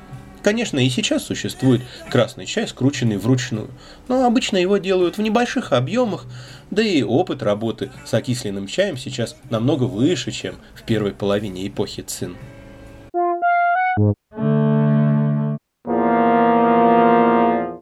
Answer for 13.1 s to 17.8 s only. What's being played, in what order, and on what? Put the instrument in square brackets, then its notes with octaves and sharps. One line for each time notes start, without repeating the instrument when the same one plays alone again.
[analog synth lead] F4
F5
F#5
G#2
[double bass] D3 A3
[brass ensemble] E2 A#2 F3 [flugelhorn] A#3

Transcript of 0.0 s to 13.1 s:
Конечно, и сейчас существует красный чай, скрученный вручную, но обычно его делают в небольших объемах, да и опыт работы с окисленным чаем сейчас намного выше, чем в первой половине эпохи Цин.